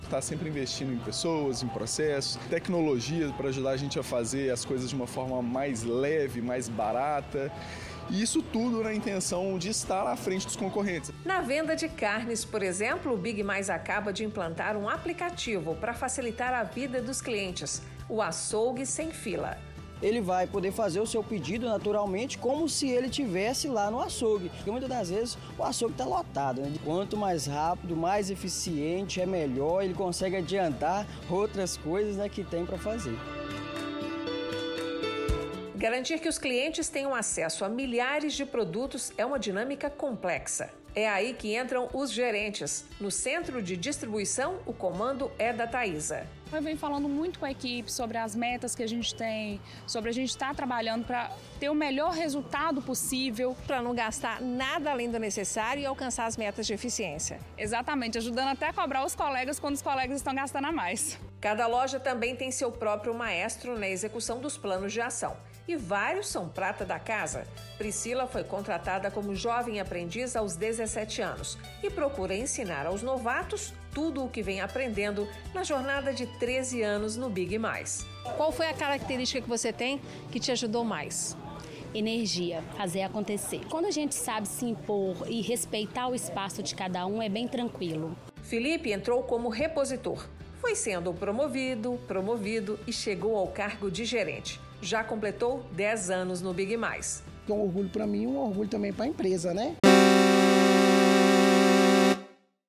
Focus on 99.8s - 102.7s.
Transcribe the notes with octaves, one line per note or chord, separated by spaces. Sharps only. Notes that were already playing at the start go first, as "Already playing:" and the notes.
G3 C4 F#4